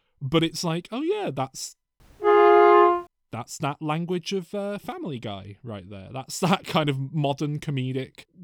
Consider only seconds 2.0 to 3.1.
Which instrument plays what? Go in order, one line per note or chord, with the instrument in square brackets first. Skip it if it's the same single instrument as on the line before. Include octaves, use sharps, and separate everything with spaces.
[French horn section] F4 [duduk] G#4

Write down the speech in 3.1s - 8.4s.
that's that language of uh, Family Guy right there. That's that kind of modern comedic